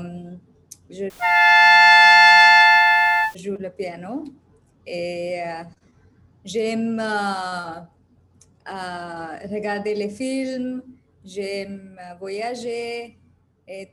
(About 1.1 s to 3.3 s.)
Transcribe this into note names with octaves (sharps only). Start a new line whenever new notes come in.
F5 A5